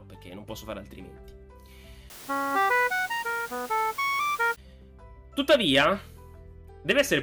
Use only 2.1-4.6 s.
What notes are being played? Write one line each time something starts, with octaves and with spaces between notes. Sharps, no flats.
C#4
G4
B4
F#5
A#5
A#4
B3
A4
C#6
D6
A#4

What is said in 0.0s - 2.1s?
perché non posso fare altrimenti.